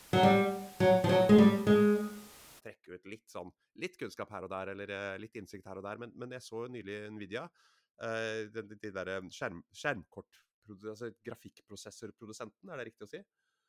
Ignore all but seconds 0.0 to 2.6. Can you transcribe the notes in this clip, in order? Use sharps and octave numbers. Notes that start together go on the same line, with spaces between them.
F#3
G3
F#3
F3
F#3
G#3
G3
G#3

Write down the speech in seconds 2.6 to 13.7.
trekke ut litt sånn litt kunnskap her og der, eller eh, litt innsikt her og der. Men, men jeg så nylig Nvidia, eh, de, de, de der skjerm, skjermkort... Altså grafikkprosessorprodusenten, er det riktig å si?